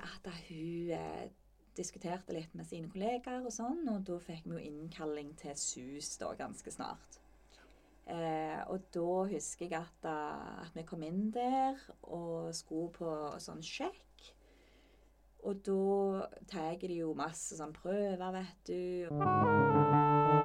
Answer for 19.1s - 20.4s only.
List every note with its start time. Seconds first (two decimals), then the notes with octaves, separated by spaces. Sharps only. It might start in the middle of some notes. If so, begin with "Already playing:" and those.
Already playing: D3
19.20 G4
19.25 G#2 F#4
19.41 G#2 B4
19.48 A#4
19.59 C#3
19.70 A4
19.75 D3
19.93 D3
20.26 D#3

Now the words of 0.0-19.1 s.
at hun eh, diskuterte litt med sine kollegaer og sånn, og da fikk vi jo innkalling til SUS da ganske snart. Eh, og da husker jeg at, da, at vi kom inn der og skulle på sånn sjekk. Og da tar de jo masse sånn prøver, vet du,